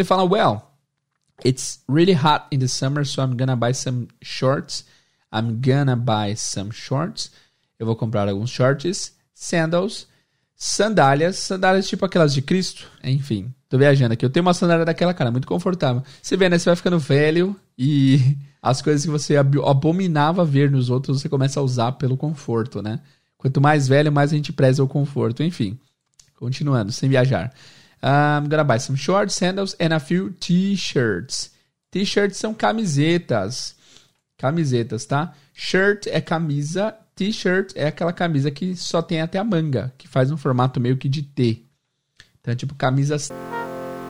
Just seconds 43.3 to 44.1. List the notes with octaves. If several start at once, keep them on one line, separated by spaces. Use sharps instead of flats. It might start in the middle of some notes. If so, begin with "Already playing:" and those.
Already playing: C3 F3 A3
A#4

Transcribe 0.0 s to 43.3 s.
ele fala, well, it's really hot in the summer, so I'm gonna buy some shorts. I'm gonna buy some shorts. Eu vou comprar alguns shorts, sandals, sandálias, sandálias tipo aquelas de Cristo, enfim. Tô viajando aqui. Eu tenho uma sandália daquela, cara, muito confortável. Você vê, né? Você vai ficando velho e as coisas que você abominava ver nos outros, você começa a usar pelo conforto, né? Quanto mais velho, mais a gente preza o conforto. Enfim, continuando, sem viajar. I'm gonna buy some shorts, sandals and a few t-shirts. T-shirts são camisetas. Camisetas, tá? Shirt é camisa, t-shirt é aquela camisa que só tem até a manga, que faz um formato meio que de T. Então é tipo camisas